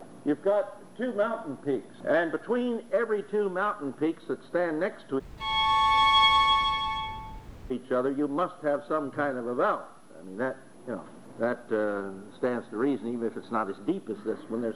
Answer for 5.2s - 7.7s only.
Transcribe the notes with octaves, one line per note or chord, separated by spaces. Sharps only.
A5 C#6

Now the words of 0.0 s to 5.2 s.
You've got two mountain peaks, and between every two mountain peaks that stand next to